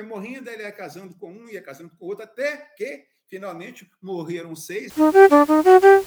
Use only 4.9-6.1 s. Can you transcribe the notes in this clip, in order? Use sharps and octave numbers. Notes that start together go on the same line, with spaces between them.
D#4
G4
D4
D#4
F#4
G4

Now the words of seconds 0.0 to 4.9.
morrendo, ele ia casando com um, ia casando com o outro, até que, finalmente, morreram seis,